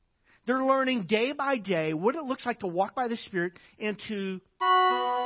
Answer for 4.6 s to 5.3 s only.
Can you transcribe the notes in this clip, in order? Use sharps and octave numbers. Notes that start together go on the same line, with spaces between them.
F#4 B5
B3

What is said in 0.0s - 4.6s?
They're learning day by day what it looks like to walk by the Spirit and to